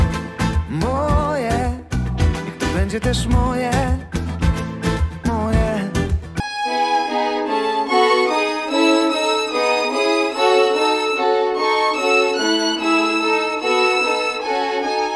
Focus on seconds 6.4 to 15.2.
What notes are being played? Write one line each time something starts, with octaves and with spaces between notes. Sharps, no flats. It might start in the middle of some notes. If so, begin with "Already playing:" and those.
Already playing: G#5
B3 E4 G#4
B3 D#4 G#4
A3 C#4 G#4 A5
B3 F#4 A4 C#6
D#4 G#4 D#6
C#4 E4 A4 E6
D#4 A4 E6
B3 D#4 G#4 D#6
C#4 E4 G#4 D#6
C#4 F#4 A4 E6
D#4 A4 E6
C#4 F#4 A4
D#4 A4 C#6
C#4 F#4 A4 E6
A3 E4 A4 F#6
A3 E4 G#4 E6
D#4 A4
B3 F#4 A4 E6
B3 D#4 A4
C#4 F#4 A4 G#5
D#4 A4 G#5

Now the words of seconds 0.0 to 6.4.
moje. Niech to będzie też moje, moje.